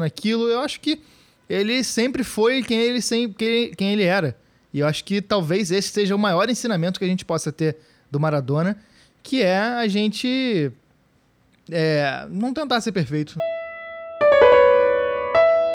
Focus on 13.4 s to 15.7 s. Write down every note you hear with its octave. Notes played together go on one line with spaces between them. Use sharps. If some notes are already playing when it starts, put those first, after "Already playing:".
Already playing: E5
D5
C#5
B4
C#5
E5